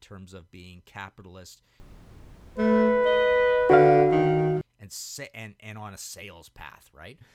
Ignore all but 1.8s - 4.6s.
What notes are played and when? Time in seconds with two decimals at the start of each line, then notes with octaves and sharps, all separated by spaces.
2.58 A3 B4
3.06 D#5
3.70 D3 F#4 F5
4.12 D#3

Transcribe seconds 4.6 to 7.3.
and sa- and and on a sales path, right?